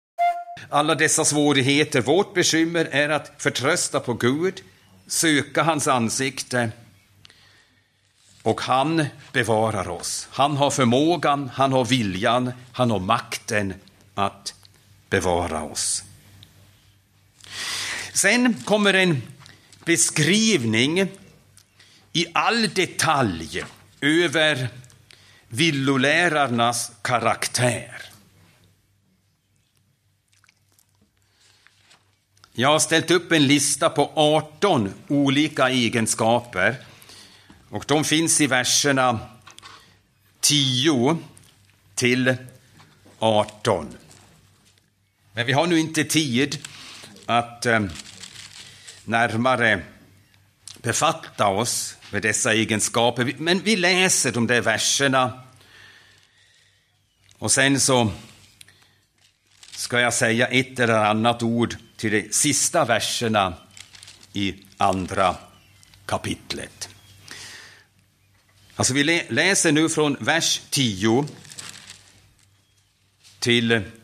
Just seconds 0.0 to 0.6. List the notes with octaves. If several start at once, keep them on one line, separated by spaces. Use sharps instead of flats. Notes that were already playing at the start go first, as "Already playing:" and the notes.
F5